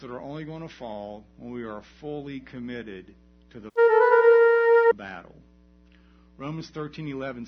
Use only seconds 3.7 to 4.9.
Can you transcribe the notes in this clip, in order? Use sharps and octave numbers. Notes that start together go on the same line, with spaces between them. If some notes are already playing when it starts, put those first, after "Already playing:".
A#4
A4
B4
A#4
A#4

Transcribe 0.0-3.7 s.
that are only going to fall when we are fully committed to the